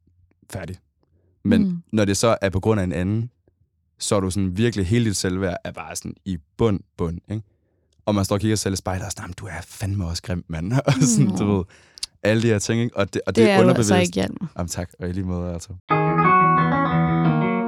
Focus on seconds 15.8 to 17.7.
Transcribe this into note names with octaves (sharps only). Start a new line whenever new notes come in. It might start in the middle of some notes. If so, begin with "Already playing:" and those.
D#3 G#4
E2
G#4
F#3 F#4
E2
E2 B3
E2 C#4
B3
E2
E2
D#3 A#3
F#3